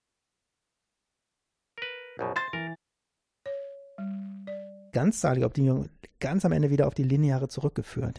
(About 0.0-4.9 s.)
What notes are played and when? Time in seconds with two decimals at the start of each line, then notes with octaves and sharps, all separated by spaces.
1.78 A#4 B4
2.19 A#1 F#2 B2
2.36 C5 C6 A6
2.53 E3 A#4
3.46 C#5
3.98 G3
4.47 D5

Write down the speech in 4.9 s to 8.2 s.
ganzzahlige Optimierung ganz am Ende wieder auf die lineare zurückgeführt.